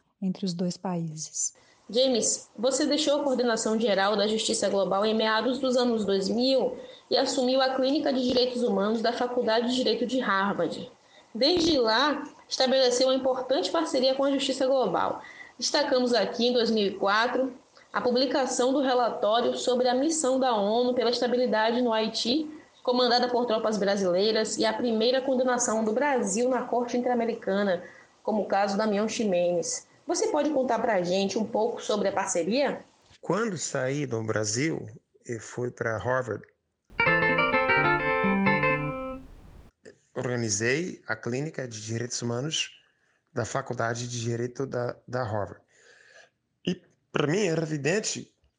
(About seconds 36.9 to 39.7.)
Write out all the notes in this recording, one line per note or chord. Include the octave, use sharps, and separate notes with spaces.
A#4
E3 A4 C5
A4 C5
C4
A#4 D5
C4 A4 C5
G4 A#4
D3
F4 A4
C4 A4 C5
G3
D3 A4 C5
A4 C5
C4